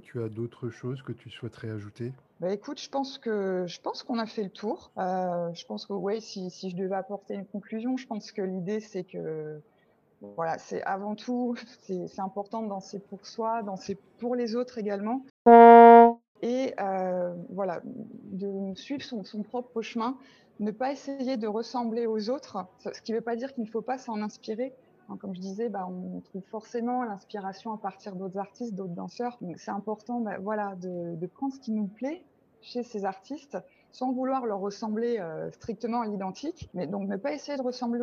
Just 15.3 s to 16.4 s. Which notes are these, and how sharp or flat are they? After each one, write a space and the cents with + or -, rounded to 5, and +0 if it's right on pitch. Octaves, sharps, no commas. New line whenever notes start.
A#3 +0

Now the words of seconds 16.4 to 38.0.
et euh, voilà, de suivre son, son, propre chemin, ne pas essayer de ressembler aux autres, ce qui ne veut pas dire qu'il ne faut pas s'en inspirer. Hein, comme je disais, bah, on trouve forcément l'inspiration à partir d'autres artistes, d'autres danseurs. Donc c'est important, bah, voilà, de, de prendre ce qui nous plaît chez ces artistes sans vouloir leur ressembler euh, strictement à l'identique, mais donc ne pas essayer de ressembler